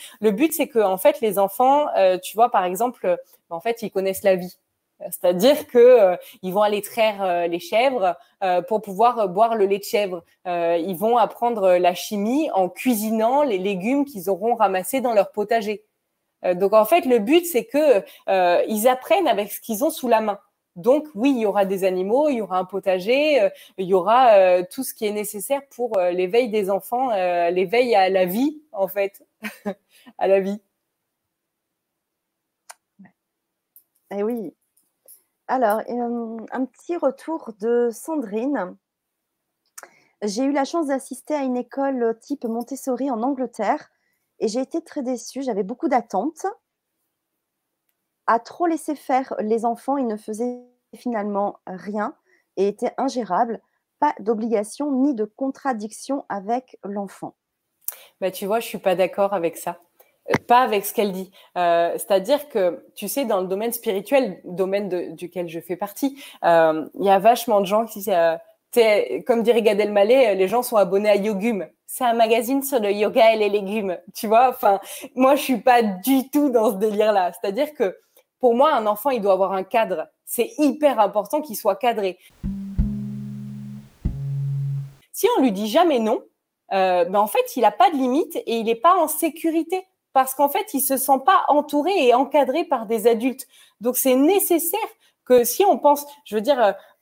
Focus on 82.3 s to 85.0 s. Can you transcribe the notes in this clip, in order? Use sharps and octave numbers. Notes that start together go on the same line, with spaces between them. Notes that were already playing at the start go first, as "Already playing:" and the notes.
G3
C3 G#3
C#3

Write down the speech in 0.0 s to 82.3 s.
Le but, c'est que en fait, les enfants, tu vois, par exemple, en fait, ils connaissent la vie. C'est-à-dire que euh, ils vont aller traire euh, les chèvres euh, pour pouvoir boire le lait de chèvre. ils vont apprendre la chimie en cuisinant les légumes qu'ils auront ramassés dans leur potager. donc en fait, le but c'est que ils apprennent avec ce qu'ils ont sous la main. Donc oui, il y aura des animaux, il y aura un potager, il y aura tout ce qui est nécessaire pour l'éveil des enfants, l'éveil à la vie en fait, à la vie. Eh oui, alors, euh, un petit retour de Sandrine. J'ai eu la chance d'assister à une école type Montessori en Angleterre et j'ai été très déçue. J'avais beaucoup d'attentes. À trop laisser faire les enfants, ils ne faisaient finalement rien et étaient ingérables. Pas d'obligation ni de contradiction avec l'enfant. Bah, tu vois, je suis pas d'accord avec ça pas avec ce qu'elle dit. Euh, C'est-à-dire que, tu sais, dans le domaine spirituel, domaine duquel je fais partie, euh, il y a vachement de gens qui, euh, comme dirait Gad Elmaleh, les gens sont abonnés à Yogum. C'est un magazine sur le yoga et les légumes, tu vois. Enfin, moi, je suis pas du tout dans ce délire-là. C'est-à-dire que, pour moi, un enfant, il doit avoir un cadre. C'est hyper important qu'il soit cadré.